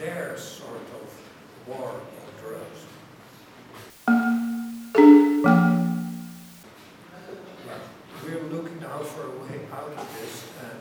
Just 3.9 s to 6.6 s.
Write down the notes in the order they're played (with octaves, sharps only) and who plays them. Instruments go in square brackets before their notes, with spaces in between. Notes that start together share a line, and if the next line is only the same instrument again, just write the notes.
[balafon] A#3
D4 G#4 A4
F3 A#3 G5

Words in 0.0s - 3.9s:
their sort of war drugs.